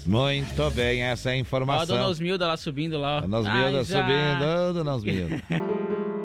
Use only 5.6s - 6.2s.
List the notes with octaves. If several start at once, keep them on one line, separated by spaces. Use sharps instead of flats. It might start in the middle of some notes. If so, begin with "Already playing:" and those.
Already playing: F3 G3 A3
G#3
G#3